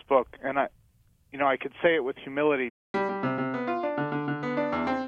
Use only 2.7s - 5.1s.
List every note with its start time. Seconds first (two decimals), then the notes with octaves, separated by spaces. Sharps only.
2.94 G3
3.09 G3
3.23 C3
3.38 C3
3.54 B3
3.67 F4
3.83 D4
3.98 D3
4.12 D3
4.28 D3
4.43 B3
4.57 D4
4.72 E2
4.87 C4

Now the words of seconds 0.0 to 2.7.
book, and I, you know, I could say it with humility